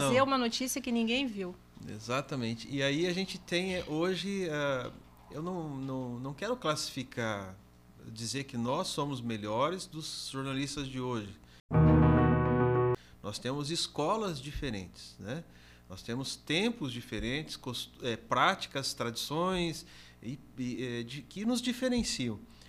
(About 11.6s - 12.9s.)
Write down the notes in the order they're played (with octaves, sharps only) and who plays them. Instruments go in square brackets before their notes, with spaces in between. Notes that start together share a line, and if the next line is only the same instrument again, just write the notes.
[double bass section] D#2 D#3 [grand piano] B2
[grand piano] B3
B2
F#4
B2
B3
B2
F#4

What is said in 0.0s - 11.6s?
trazer uma notícia que ninguém viu. Exatamente. E aí a gente tem eh, hoje, eh, eu não, não, não quero classificar, dizer que nós somos melhores dos jornalistas de hoje.